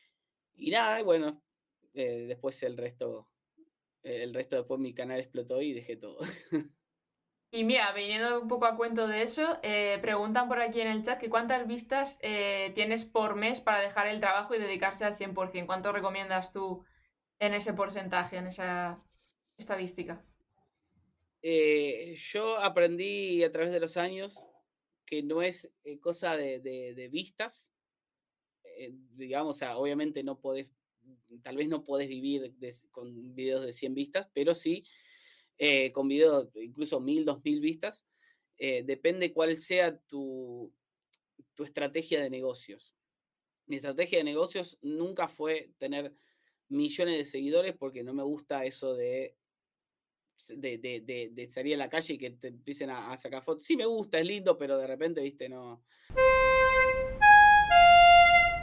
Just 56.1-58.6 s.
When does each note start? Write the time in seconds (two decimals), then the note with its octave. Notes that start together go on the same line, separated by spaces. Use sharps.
56.17 C5
57.22 G#5
57.71 F5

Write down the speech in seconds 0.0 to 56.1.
y nada, bueno, después el resto, el resto después mi canal explotó y dejé todo. Y mira, viniendo un poco a cuento de eso, eh, preguntan por aquí en el chat que cuántas vistas eh, tienes por mes para dejar el trabajo y dedicarse al 100%. ¿Cuánto recomiendas tú en ese porcentaje, en esa estadística? Eh, yo aprendí a través de los años que no es cosa de, vistas. digamos, obviamente no podés, tal vez no podés vivir con videos de 100 vistas, pero sí eh, con videos incluso mil, dos mil vistas, eh, depende cuál sea tu, tu estrategia de negocios. Mi estrategia de negocios nunca fue tener millones de seguidores porque no me gusta eso de, de, de, salir a la calle y que te empiecen a, sacar fotos. Sí me gusta, es lindo, pero de repente, viste, no,